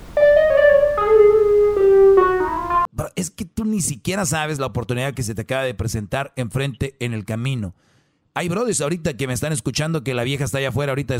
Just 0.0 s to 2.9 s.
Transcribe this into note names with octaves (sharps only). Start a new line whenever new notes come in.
D5
D#5
C#5
D5
C#5
D5
G#4
A4
G#4
A4
G#4
G4
F#4
D#4
E4
F4
F4